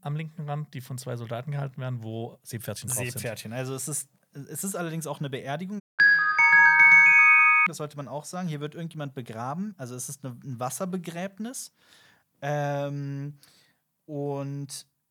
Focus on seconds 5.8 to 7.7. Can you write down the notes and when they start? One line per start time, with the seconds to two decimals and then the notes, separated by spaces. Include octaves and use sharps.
5.99 G6 G#6
6.19 D#6
6.39 A#5 C#7
6.53 G#6
6.59 A#5
6.66 G6
6.79 G6 C#7
6.92 C#7
6.99 G6
7.06 D#7
7.19 D#6
7.39 D#6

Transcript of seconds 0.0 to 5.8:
am linken Rand, die von zwei Soldaten gehalten werden, wo Seepferdchen drauf sind. Seepferdchen. Also es ist, es ist allerdings auch eine Beerdigung,